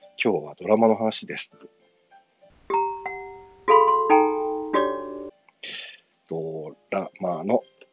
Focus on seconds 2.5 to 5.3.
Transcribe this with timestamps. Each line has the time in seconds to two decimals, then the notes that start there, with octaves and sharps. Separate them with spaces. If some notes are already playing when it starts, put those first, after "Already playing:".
2.70 G4 A#5
3.06 F#5
3.68 F#4 G#4 A4 F5 B5 C6
3.88 C6
4.10 D#4 A4 G5 G#5 A#5
4.73 D4 F#4 G4 C#5 D5 D6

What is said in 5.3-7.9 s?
ドラマの